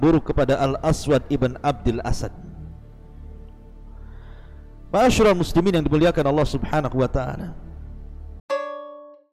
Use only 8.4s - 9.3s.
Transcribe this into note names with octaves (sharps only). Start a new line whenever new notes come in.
D4 C#5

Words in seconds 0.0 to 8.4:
buruk kepada Al-Aswad ibn Abdul Asad. Ma'asyiral muslimin yang dimuliakan Allah Subhanahu wa taala.